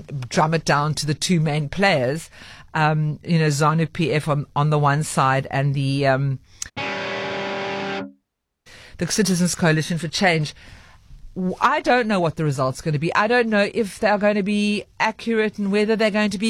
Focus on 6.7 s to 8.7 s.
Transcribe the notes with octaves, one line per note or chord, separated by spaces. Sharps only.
G3 C#4